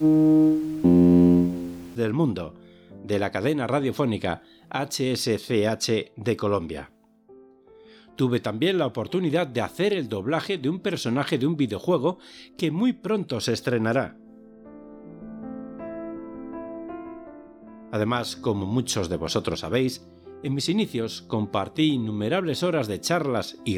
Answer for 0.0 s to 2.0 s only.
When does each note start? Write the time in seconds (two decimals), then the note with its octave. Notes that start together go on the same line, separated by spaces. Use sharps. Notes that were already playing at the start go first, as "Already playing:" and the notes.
Already playing: D#3
0.84 F2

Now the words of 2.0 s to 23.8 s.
del Mundo, de la cadena radiofónica HSCH de Colombia. Tuve también la oportunidad de hacer el doblaje de un personaje de un videojuego que muy pronto se estrenará. Además, como muchos de vosotros sabéis, en mis inicios compartí innumerables horas de charlas y